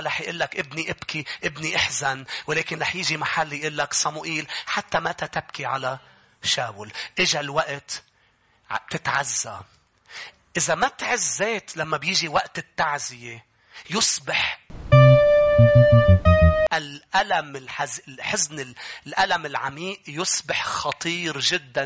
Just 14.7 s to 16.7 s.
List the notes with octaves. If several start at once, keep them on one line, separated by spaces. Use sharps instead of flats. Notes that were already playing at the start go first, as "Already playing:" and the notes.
C3 D5
A#2
B2
A#2
F#2
F2 D#5
E2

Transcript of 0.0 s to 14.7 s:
رح يقول لك ابني ابكي ابني احزن ولكن رح يجي محل يقول لك صموئيل حتى متى تبكي على شاول؟ إجا الوقت تتعزى. إذا ما تعزيت لما بيجي وقت التعزية يصبح